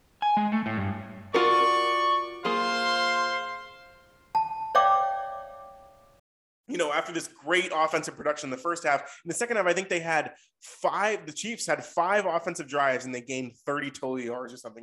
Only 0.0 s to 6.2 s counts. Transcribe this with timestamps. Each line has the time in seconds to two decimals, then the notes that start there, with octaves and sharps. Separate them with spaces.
0.22 G#5
0.37 G#3
0.52 A3
0.66 A2
0.78 G2
1.34 F4 F#4 A#4 D5 C#6
2.45 A#3 F4 G#4 C5 F5 C6
4.35 A5
4.75 C#5 D5 E5 F5 G5 D6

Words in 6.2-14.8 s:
you know, after this great offensive production in the first half, in the second half, I think they had five. The Chiefs had five offensive drives and they gained 30 total yards or something.